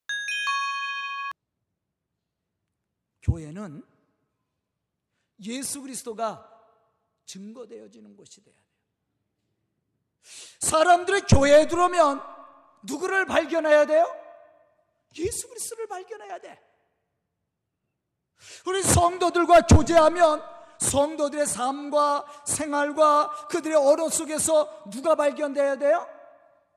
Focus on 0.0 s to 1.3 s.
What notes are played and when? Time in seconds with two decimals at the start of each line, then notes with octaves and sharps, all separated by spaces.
0.09 G#6
0.28 D#7 G7
0.47 C#6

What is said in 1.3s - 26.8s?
교회는 예수 그리스도가 증거되어지는 곳이 돼야 돼요. 사람들이 교회에 들어오면 누구를 발견해야 돼요? 예수 그리스도를 발견해야 돼. 우리 성도들과 교제하면 성도들의 삶과 생활과 그들의 언어 속에서 누가 발견돼야 돼요?